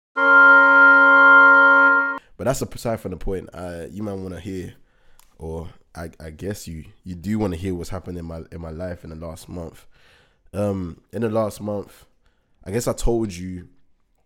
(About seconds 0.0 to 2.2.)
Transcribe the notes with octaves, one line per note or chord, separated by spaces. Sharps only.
C#4 A#4 C6